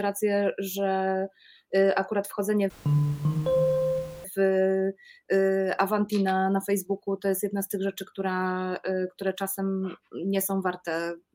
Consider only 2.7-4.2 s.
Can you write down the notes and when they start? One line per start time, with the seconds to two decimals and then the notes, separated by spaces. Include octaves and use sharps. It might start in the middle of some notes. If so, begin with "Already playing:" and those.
2.86 D3
3.25 D#3
3.46 C5